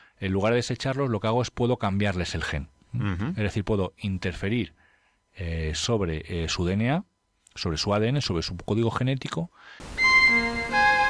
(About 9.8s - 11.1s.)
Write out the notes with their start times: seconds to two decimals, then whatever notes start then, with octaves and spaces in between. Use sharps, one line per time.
9.99 C6 C7
10.31 A#3
10.72 C5 G#5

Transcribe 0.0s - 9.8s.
en lugar de desecharlos, lo que hago es puedo cambiarles el gen. Es decir, puedo interferir eh, sobre eh, su DNA, sobre su ADN, sobre su código genético